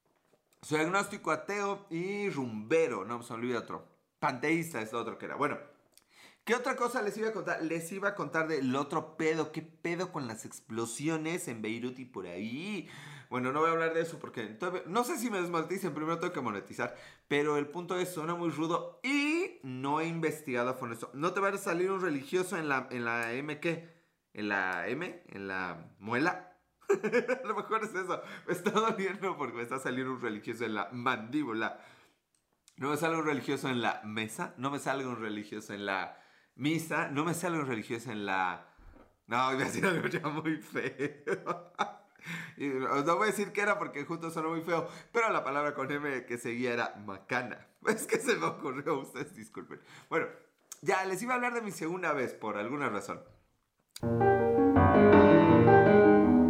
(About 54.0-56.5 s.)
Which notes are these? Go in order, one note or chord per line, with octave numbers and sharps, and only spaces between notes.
A#2
G4
A#3
C#4
G#1
G#3
G2
E3
A#2
G4
G#3
D#4
E2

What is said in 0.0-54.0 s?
Soy agnóstico, ateo y rumbero. No, se me olvida otro. Panteísta es otro que era. Bueno, ¿Qué otra cosa les iba a contar? Les iba a contar del otro pedo. ¿Qué pedo con las explosiones en Beirut y por ahí? Bueno, no voy a hablar de eso porque no sé si me desmoneticen. Primero tengo que monetizar. Pero el punto es, suena muy rudo y no he investigado a fondo eso. No te va a salir un religioso en la, en la M, ¿qué? ¿En la M? ¿En la muela? a lo mejor es eso. Me está doliendo porque me está saliendo un religioso en la mandíbula. No me sale un religioso en la mesa. No me sale un religioso en la misa, no me sale algo religioso en la... No, iba a decir algo ya muy feo. no voy a decir que era porque justo sonó muy feo, pero la palabra con M que seguía era macana. Es que se me ocurrió, ustedes disculpen. Bueno, ya les iba a hablar de mi segunda vez por alguna razón.